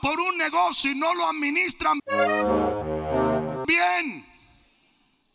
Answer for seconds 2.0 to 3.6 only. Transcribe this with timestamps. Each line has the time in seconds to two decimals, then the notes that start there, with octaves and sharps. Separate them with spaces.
2.09 G#2 C#5
2.18 F5
2.26 D#5
2.42 D#2
2.76 D#2
3.09 C3
3.43 C3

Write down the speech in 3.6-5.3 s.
bien.